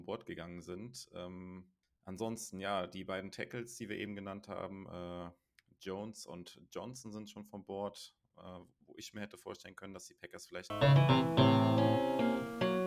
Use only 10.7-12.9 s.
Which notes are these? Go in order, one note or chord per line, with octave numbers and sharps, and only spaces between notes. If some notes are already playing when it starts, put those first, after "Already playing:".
Already playing: G#2 A3
C#3
E3
C3
A2 C3
C#4
A#3
F#3